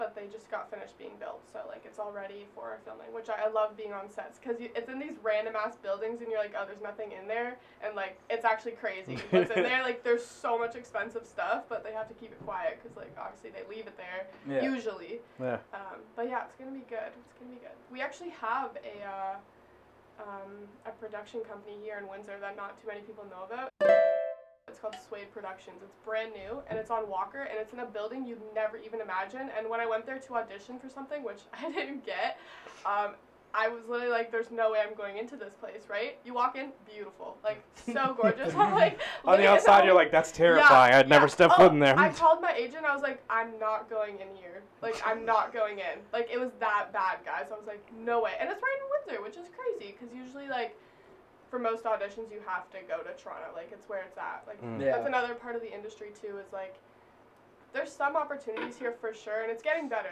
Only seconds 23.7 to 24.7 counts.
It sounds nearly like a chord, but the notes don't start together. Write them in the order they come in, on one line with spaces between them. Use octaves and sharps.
D5 C5 E5